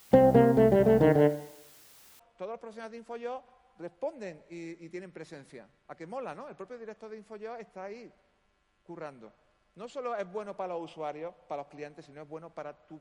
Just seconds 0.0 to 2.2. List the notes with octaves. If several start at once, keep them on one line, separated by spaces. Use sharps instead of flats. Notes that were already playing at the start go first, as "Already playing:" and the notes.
C2 C4
C3 A#3
C2 A3
G3
C2
A3
D3 D#3
D3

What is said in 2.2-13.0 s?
todos los profesionales de Infoyo responden y, tienen presencia. A que mola, ¿no? El propio director de Infoyo está ahí currando. No solo es bueno para los usuarios, para los clientes, sino es bueno para tus